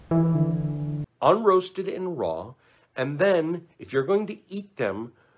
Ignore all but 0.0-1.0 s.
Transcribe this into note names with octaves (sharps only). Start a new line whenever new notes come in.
E3
D3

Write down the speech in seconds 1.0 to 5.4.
unroasted and raw, and then if you're going to eat them,